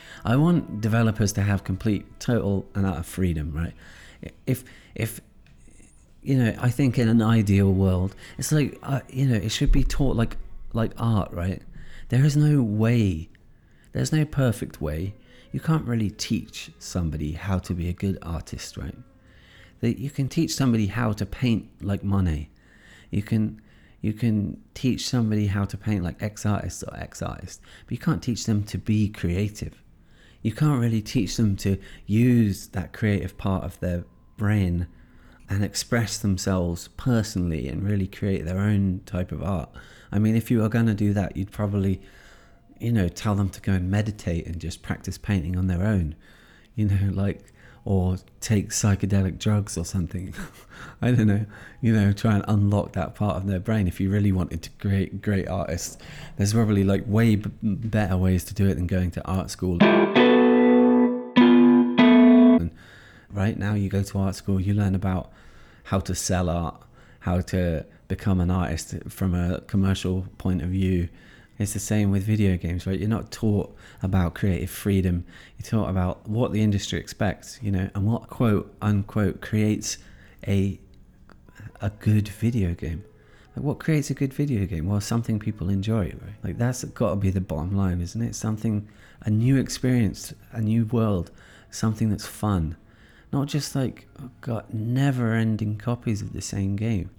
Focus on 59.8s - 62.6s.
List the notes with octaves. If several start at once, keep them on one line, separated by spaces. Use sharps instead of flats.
G#3 A3 E4 F4 G4
A3 B3 F#4 G4 A4 B4
B3 F4
A3 B3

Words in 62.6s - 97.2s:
And right now, you go to art school, you learn about how to sell art, how to become an artist from a commercial point of view. It's the same with video games, right? You're not taught about creative freedom. You're taught about what the industry expects, you know, and what quote unquote creates a a good video game. Like what creates a good video game? Well, something people enjoy, right? Like that's got to be the bottom line, isn't it? Something, a new experience, a new world, something that's fun, not just like oh god, never-ending copies of the same game.